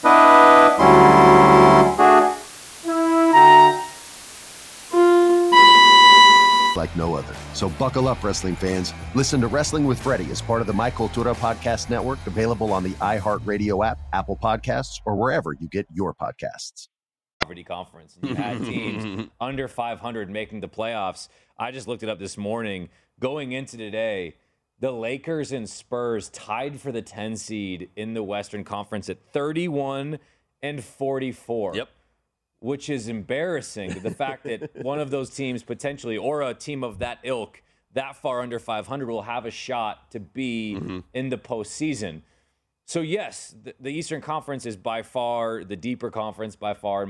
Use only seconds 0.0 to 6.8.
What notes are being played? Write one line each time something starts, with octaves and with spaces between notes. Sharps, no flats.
B3 D4 E4 B4 D#5
D2 F#3 G3 C#4 E4 C6
A3 D4 F#4 G#4
E4
D3 F#4 E5 G5 A#5
F4
B5